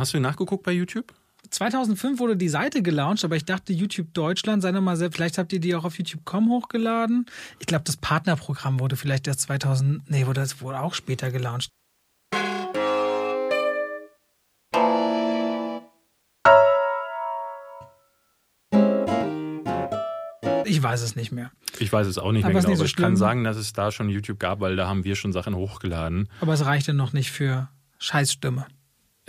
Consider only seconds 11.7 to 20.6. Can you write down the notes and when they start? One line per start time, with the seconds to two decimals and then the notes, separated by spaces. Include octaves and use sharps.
12.32 G3 F#4
12.74 G#2 C4
13.51 D5
14.74 E3 F3 A#3 E4 B4 D5 A5 A#5
16.45 C#5 E5 A#5 B5 E6 F6
18.72 G#3 C4 C#4 E4 G4
19.07 A#3 C#4 D4 E4 F4
19.20 D#3 G4
19.66 F2 C#3 F#3 C#4 F4
19.92 D5 E5
20.43 E3 C#4 F4 A#4 D5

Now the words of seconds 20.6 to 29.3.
Ich weiß es nicht mehr. Ich weiß es auch nicht Aber mehr genau, nicht so aber ich kann sagen, dass es da schon YouTube gab, weil da haben wir schon Sachen hochgeladen. Aber es reichte noch nicht für Scheißstimme.